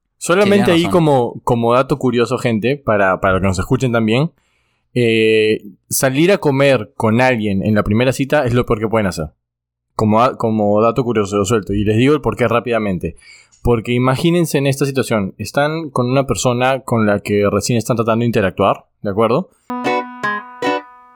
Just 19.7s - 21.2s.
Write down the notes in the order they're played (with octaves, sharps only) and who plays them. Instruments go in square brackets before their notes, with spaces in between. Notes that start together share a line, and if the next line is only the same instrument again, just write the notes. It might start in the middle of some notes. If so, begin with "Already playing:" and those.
Already playing: [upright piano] B3
[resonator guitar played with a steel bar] D4 F#4 B4
G#3
D4 F#4 B4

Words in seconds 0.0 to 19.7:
Solamente ahí como, como dato curioso, gente, para, para que nos escuchen también, eh, salir a comer con alguien en la primera cita es lo peor que pueden hacer. Como, como dato curioso, lo suelto. Y les digo el por qué rápidamente. Porque imagínense en esta situación. Están con una persona con la que recién están tratando de interactuar, ¿de acuerdo?